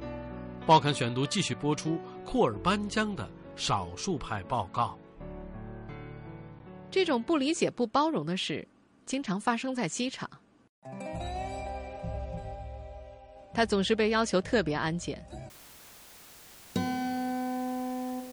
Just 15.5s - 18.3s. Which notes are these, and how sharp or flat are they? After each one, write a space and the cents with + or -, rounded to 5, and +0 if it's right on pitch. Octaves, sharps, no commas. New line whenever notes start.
B3 +45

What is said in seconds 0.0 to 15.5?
报刊选读继续播出库尔班江的少数派报告。这种不理解、不包容的事，经常发生在机场。他总是被要求特别安检，